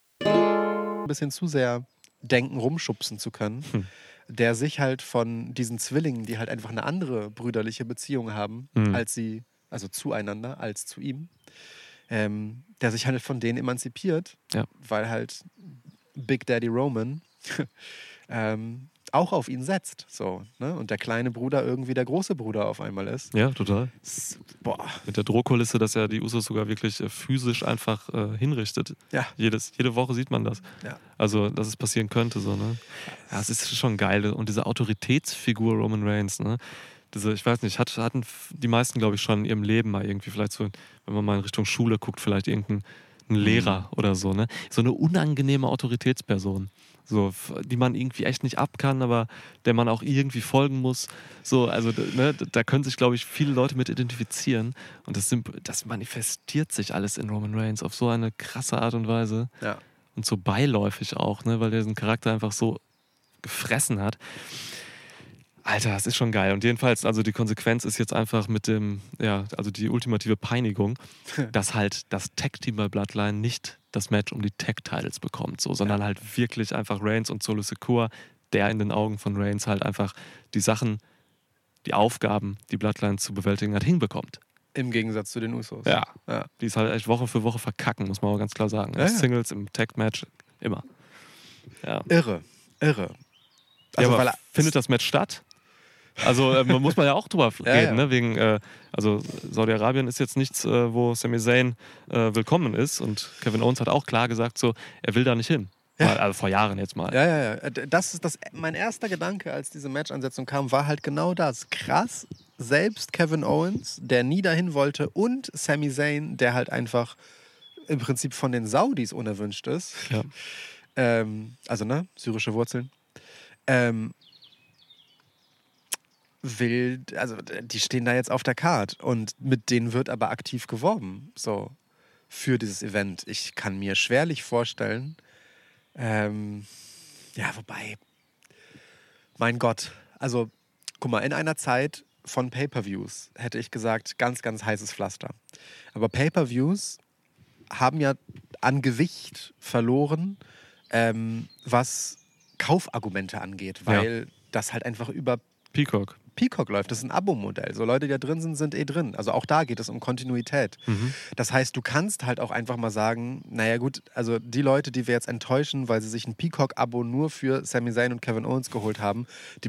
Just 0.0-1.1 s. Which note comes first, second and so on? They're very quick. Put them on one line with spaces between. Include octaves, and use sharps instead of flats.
D5 G#3 A4 F4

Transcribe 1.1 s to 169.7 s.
bisschen zu sehr denken, rumschubsen zu können, Hm. der sich halt von diesen Zwillingen, die halt einfach eine andere brüderliche Beziehung haben, Hm. als sie, also zueinander, als zu ihm, ähm, der sich halt von denen emanzipiert, Ja. weil halt Big Daddy Roman ähm, auch auf ihn setzt. So, ne? Und der kleine Bruder irgendwie der große Bruder auf einmal ist. Ja, total. Boah, Mit der Drohkulisse, dass er die Usos sogar wirklich äh, physisch einfach äh, hinrichtet. ja. Jedes, jede Woche sieht man das. ja. Also, dass es passieren könnte, so, ne? Ja, es ist schon geil. Und diese Autoritätsfigur Roman Reigns, ne? Diese, ich weiß nicht, hat, hatten die meisten, glaube ich, schon in ihrem Leben mal irgendwie, vielleicht so, wenn man mal in Richtung Schule guckt, vielleicht irgendein ein Lehrer oder so, ne? So eine unangenehme Autoritätsperson. So, die man irgendwie echt nicht ab kann, aber der man auch irgendwie folgen muss. So, also ne, da können sich, glaube ich, viele Leute mit identifizieren. Und das, symp- das manifestiert sich alles in Roman Reigns auf so eine krasse Art und Weise ja. und so beiläufig auch, ne, weil der diesen Charakter einfach so gefressen hat. Alter, das ist schon geil. Und jedenfalls, also die Konsequenz ist jetzt einfach mit dem, ja, also die ultimative Peinigung, dass halt das Tag-Team bei Bloodline nicht das Match um die Tag-Titles bekommt, so, sondern halt wirklich einfach Reigns und Solo Secure, der in den Augen von Reigns halt einfach die Sachen, die Aufgaben, die Bloodline zu bewältigen hat, hinbekommt. Im Gegensatz zu den Usos. Ja. ja. Die ist halt echt Woche für Woche verkacken, muss man aber ganz klar sagen. Ja, ja. Singles im Tag-Match, immer. Ja. Irre. Irre. Also, ja, aber findet das Match statt? Also äh, muss man ja auch drüber reden, ja. ne? Wegen, äh, also Saudi-Arabien ist jetzt nichts, äh, wo Sami Zayn äh, willkommen ist und Kevin Owens hat auch klar gesagt, so er will da nicht hin. Ja. Mal, also vor Jahren jetzt mal. Ja, ja, ja. Äh, Das ist das, mein erster Gedanke, als diese Match-Ansetzung kam, war halt genau das. Krass, selbst Kevin Owens, der nie dahin wollte, und Sami Zayn, der halt einfach im Prinzip von den Saudis unerwünscht ist. Ja. Ähm, also, ne, syrische Wurzeln. Ähm, will, also die stehen da jetzt auf der Card und mit denen wird aber aktiv geworben, so für dieses Event. Ich kann mir schwerlich vorstellen, ähm, ja, wobei, mein Gott, also guck mal, in einer Zeit von Pay-per-Views hätte ich gesagt, ganz, ganz heißes Pflaster. Aber Pay-per-Views haben ja an Gewicht verloren, ähm, was Kaufargumente angeht, weil das halt einfach über Peacock. Peacock läuft. Das ist ein Abo-Modell. So Leute, die da drin sind, sind eh drin. Also auch da geht es um Kontinuität. Mhm. Das heißt, du kannst halt auch einfach mal sagen, naja gut, also die Leute, die wir jetzt enttäuschen, weil sie sich ein Peacock-Abo nur für Sami Zayn und Kevin Owens geholt haben, die